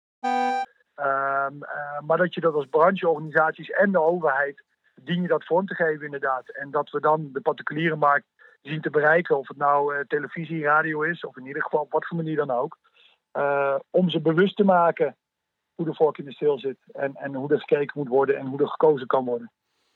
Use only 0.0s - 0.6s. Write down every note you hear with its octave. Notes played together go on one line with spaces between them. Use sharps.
B3 G5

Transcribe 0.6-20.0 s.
Um, uh, maar dat je dat als brancheorganisaties en de overheid dien je dat vorm te geven inderdaad. En dat we dan de particuliere markt zien te bereiken, of het nou televisie, radio is, of in ieder geval op wat voor manier dan ook. om ze bewust te maken hoe de vork in de steel zit en, en hoe er gekeken moet worden en hoe er gekozen kan worden.